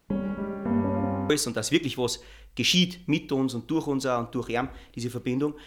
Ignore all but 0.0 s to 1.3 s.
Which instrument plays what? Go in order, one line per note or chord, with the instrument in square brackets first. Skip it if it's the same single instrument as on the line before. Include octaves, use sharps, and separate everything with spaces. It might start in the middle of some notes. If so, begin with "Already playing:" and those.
[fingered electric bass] G3 [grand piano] C#4
[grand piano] G3 [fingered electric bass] G#3
[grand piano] G2 [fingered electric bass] A#3
[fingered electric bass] C#4
[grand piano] F4
[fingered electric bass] C4